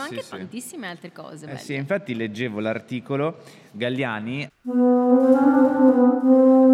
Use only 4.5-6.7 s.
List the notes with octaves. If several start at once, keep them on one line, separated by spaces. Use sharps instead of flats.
B3
C4
C4
C#4
D4
C4
D4
C4
B3
C4